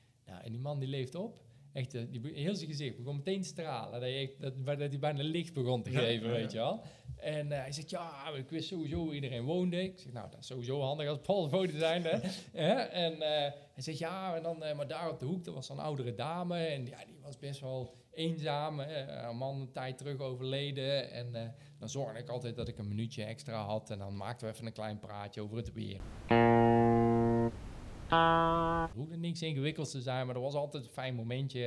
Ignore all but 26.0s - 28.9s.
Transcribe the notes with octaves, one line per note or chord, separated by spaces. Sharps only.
A#2
E3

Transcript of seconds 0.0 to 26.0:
Nou, en die man die leeft op. Echt, eh, die, heel zijn gezicht begon meteen te stralen. Dat hij, echt, dat, dat hij bijna licht begon te geven, ja, ja. weet je wel. En eh, hij zegt, ja, ik wist sowieso hoe iedereen woonde. Ik zeg, nou, dat is sowieso handig als postbode zijn, hè. Hè? En eh, hij zegt, ja, en dan, eh, maar daar op de hoek, dat was een oudere dame. En ja, die was best wel eenzaam. Een man een tijd terug overleden. En eh, dan zorgde ik altijd dat ik een minuutje extra had. En dan maakten we even een klein praatje over het weer.